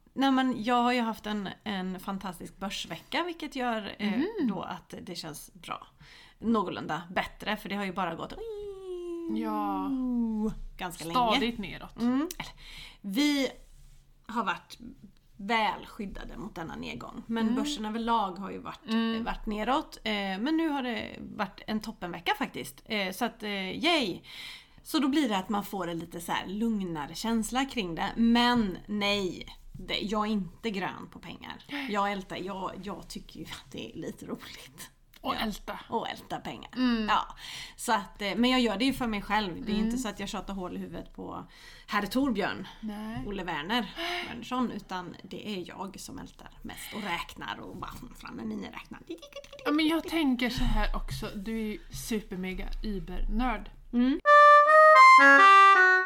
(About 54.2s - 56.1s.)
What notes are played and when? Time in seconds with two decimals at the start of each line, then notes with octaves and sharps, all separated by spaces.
54.26 D5
54.67 D#5
54.95 C6
55.20 C#4
55.38 G4
55.76 F#4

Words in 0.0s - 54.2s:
nej men jag har ju haft en, en fantastisk börsvecka vilket gör eh, Mhm. då att det känns bra. Någorlunda bättre för det har ju bara gått Ja. ganska länge. Stadigt neråt. Mm. Vi har varit väl skyddade mot denna nedgång. Men Mm. börsen överlag har ju varit, varit neråt. Eh, men nu har det varit en toppenvecka faktiskt. Eh, så att, eh, yay! Så då blir det att man får en lite så lugnare känsla kring det. Men nej! Det, jag är inte grön på pengar. Jag ältar, jag, jag tycker ju att det är lite roligt. Och Ja. älta. Och älta pengar. Mm. Ja. Så att, eh, men jag gör det ju för mig själv. Det är inte så att jag tjatar hål i huvudet på herr Torbjörn. Nej. Olle Werner Wernersson utan det är jag som ältar mest och räknar och bara fram med miniräknaren. Ja, men jag tänker så här också, du är ju supermega übernörd Mm.